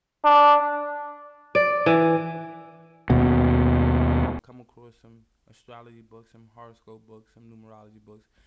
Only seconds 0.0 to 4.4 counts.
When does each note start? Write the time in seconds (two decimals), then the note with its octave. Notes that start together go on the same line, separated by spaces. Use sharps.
0.24 D4
1.55 D5
1.86 E3
3.10 D#2 B2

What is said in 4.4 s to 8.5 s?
come across some astrology books, some horoscope books, some numerology books,